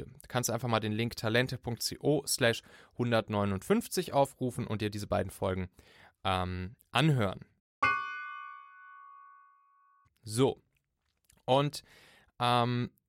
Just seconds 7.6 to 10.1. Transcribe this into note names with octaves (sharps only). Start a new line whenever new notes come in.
C#6 D6 F#6 C7 D#7